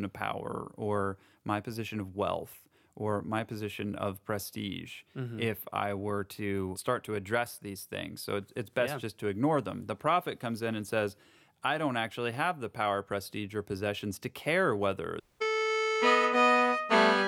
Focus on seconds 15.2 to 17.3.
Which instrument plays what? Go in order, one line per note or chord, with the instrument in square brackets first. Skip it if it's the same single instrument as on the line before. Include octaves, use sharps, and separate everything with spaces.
[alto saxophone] A4
[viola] B3 D#5
[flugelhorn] B3 [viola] D#5
[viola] G3 G#5 [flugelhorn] A3 [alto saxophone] B3